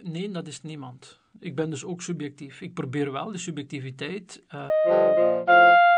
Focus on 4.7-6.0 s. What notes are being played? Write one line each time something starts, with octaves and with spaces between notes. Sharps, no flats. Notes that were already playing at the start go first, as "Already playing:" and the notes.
Already playing: D#5
G2 D3 F3
A#2 F3
A2 F3 F5